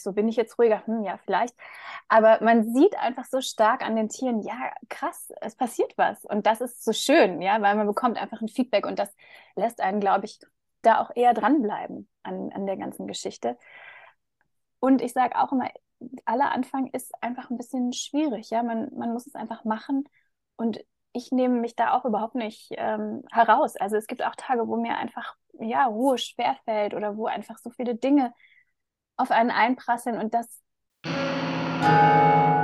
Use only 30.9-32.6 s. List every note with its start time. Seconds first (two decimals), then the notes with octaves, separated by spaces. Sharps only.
31.05 E3 C4 C#4
31.82 D#3 D#4 A4 F#5 G#5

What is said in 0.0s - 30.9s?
So bin ich jetzt ruhiger, hm, ja, vielleicht. Aber man sieht einfach so stark an den Tieren, ja, krass, es passiert was. Und das ist so schön, ja, weil man bekommt einfach ein Feedback und das lässt einen, glaube ich, da auch eher dranbleiben an, an der ganzen Geschichte. Und ich sage auch immer, aller Anfang ist einfach ein bisschen schwierig. Ja, man, man muss es einfach machen. Und ich nehme mich da auch überhaupt nicht ähm, heraus. Also es gibt auch Tage, wo mir einfach ja Ruhe schwerfällt oder wo einfach so viele Dinge auf einen einprasseln und das